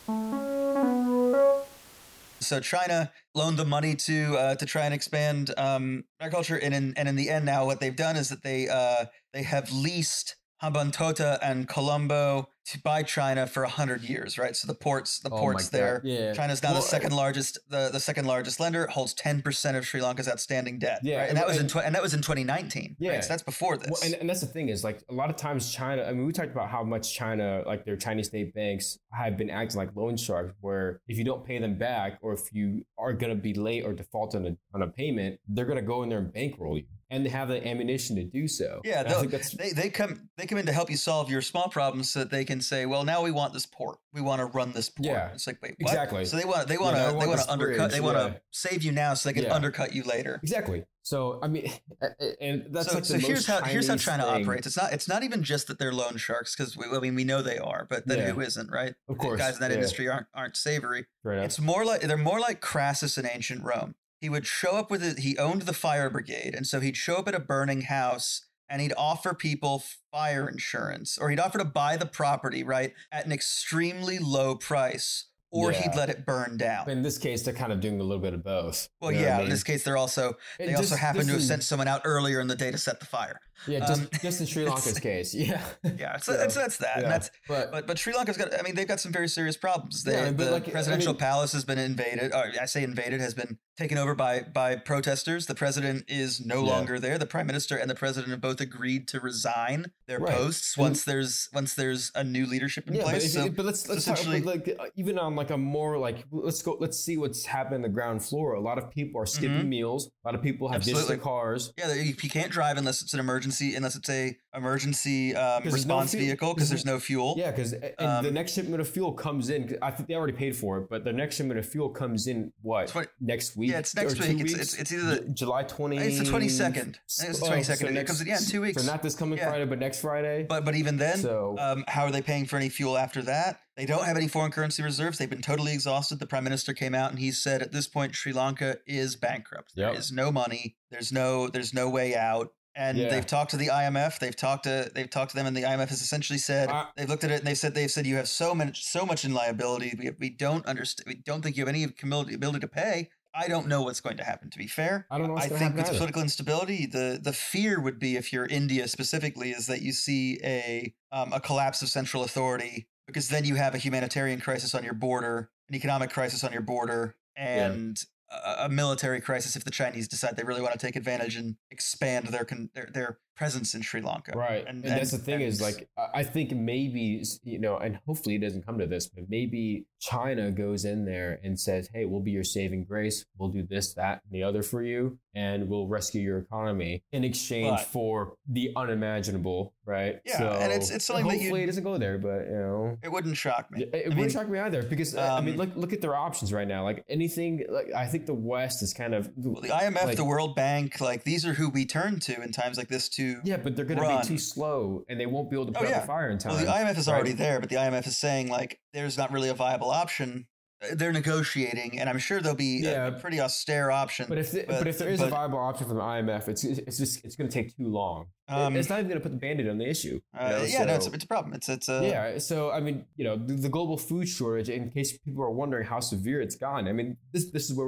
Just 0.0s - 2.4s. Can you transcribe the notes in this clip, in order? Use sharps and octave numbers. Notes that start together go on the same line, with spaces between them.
A3
C#4
C#4
B3
C#4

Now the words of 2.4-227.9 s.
So China loaned the money to uh, to try and expand um, agriculture, and in and in the end, now what they've done is that they uh, they have leased Hambantota and Colombo by China for hundred years, right? So the ports the Oh ports there. Yeah. China's now Well, the second largest the, the second largest lender, holds ten percent of Sri Lanka's outstanding debt. Yeah, right? and that was in and- tw- and that was in 2019. Yeah. right? so that's before this. Well, and, and that's the thing is like a lot of times China. I mean, we talked about how much China, like their Chinese state banks, have been acting like loan sharks, where if you don't pay them back, or if you are going to be late or default on a on a payment, they're going to go in there and bankroll you, and they have the ammunition to do so. Yeah, And I they'll- think that's they they come they come in to help you solve your small problems so that they can say, well, now we want this port. We want to run this port. Yeah, it's like wait, what? exactly. So they want they want to I they want to undercut. bridge, They want to yeah. save you now so they can Yeah. undercut you later. exactly. So I mean, and that's so like the so here's most how here's how China thing. operates. It's not it's not even just that they're loan sharks because we I mean we know they are, but then Yeah. who isn't, right? Of course, guys in that yeah. industry aren't aren't savory. Right. It's more like they're more like Crassus in ancient Rome. He would show up with it. He owned the fire brigade, and so he'd show up at a burning house and he'd offer people fire insurance, or he'd offer to buy the property right at an extremely low price, or Yeah. he'd let it burn down. in this case, they're kind of doing a little bit of both. well, You know yeah. I In this case, they're also they also happen to have just in- sent someone out earlier in the day to set the fire. Yeah, just, um, just in Sri Lanka's case, yeah. Yeah, so So, that's that's that. yeah. That's but, But but Sri Lanka's got. I mean, they've got some very serious problems. They, Yeah, the like, I presidential mean- palace has been invaded. Or I say invaded has been taken over by by protesters. The president is no Yeah. longer there. The prime minister and the president have both agreed to resign their Right. posts And- once there's once there's a new leadership in yeah, place. if, So but let's let's talk like uh, even on like a more like let's go let's see what's happening on the ground floor. A lot of people are skipping meals. A lot of people have Mm-hmm. Absolutely. their cars. yeah, you, you can't drive unless it's an emergency, unless it's a emergency um, no response fuel. vehicle because there's no fuel. Yeah, because the Um, next shipment of fuel comes in. I think they already paid for it, but the next shipment of fuel comes in what Twen- next week? Yeah, it's next week. It's, it's it's either the July twenty. It's the 22nd. It's the 22nd. It comes in- yeah, in two weeks. So not this coming Yeah. Friday, but next Friday. But but even then, So- um, how are they paying for any fuel after that? They don't have any foreign currency reserves. They've been totally exhausted. The prime minister came out and he said, at this point, Sri Lanka is bankrupt. There Yep. is no money. There's no there's no way out. And Yeah. they've talked to the IMF. They've talked to they've talked to them, and the IMF has essentially said Uh, they've looked at it and they've said they've said you have so much so much in liability. We, we don't understand. We don't think you have any ability to pay. I don't know what's going to happen. To be fair, I don't know what's I gonna think happen with either. political instability, the the fear would be if you're India specifically, is that you see a um, a collapse of central authority because then you have a humanitarian crisis on your border, an economic crisis on your border, and a, a military crisis if the Chinese decide they really want to take advantage and expand their con- their, their presence in Sri Lanka. Right. And, and that's the thing is like, I think maybe, you know, and hopefully it doesn't come to this, but maybe China goes in there and says, hey, we'll be your saving grace. We'll do this, that, and the other for you, and we'll rescue your economy in exchange but, for the unimaginable, right? Yeah. So, and it's, it's something hopefully that it doesn't go there, but, you know. It wouldn't shock me. It, it wouldn't mean, shock me either because, um, I mean, um, look, look at their options right now. Like anything, like I think the West is kind of. Well, the IMF, like, the World Bank, like these are who we turn to in times like this to. Yeah, but they're going to be too slow and they won't be able to put oh, yeah. out the fire in time. Well, the IMF is right? already there, but the IMF is saying like there's not really a viable option they're negotiating, and I'm sure there'll be yeah. a, a, pretty austere option. But if the, but, but, if there is but, a viable option from the IMF, it's it's just it's going to take too long. Um, it's not even going to put the band-aid on the issue. Uh, know? yeah, so, no, it's, it's a problem. It's it's a yeah. So I mean, you know, the, the, global food shortage. In case people are wondering how severe it's gone, I mean, this this is where